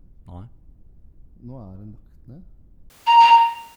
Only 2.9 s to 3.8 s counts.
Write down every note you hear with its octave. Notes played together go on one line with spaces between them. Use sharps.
A#5
A#5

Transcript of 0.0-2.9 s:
Nei. Nå er det lagt ned.